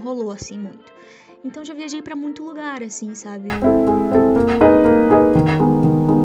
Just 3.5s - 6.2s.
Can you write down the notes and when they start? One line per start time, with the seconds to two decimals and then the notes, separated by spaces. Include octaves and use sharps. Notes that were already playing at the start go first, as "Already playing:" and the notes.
Already playing: G#3
3.62 C4 E4 A4
3.87 G#3
4.11 C4 E4 A4
4.36 A#3
4.61 D#4 G#4 B4 D#5
4.85 A#3
5.10 D#4 G#4 B4 D#5
5.35 D#3
5.59 G#3 B3 D#4
5.84 D#3
6.08 G#3 B3 D#4